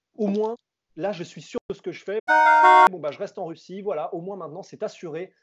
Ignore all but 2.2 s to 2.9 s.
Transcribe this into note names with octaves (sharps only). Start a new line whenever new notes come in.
D#4 F#5
F5
F#4 F5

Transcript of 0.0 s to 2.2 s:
au moins là, je suis sûr de ce que je fais.